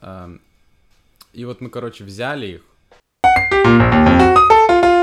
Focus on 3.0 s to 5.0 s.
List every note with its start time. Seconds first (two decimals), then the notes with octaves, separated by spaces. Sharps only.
3.24 F#5
3.36 C7
3.51 G4
3.64 A#2
3.80 A#1
3.92 D#2
4.06 F2
4.19 F#4
4.36 D#6
4.50 A4
4.69 F4
4.83 F4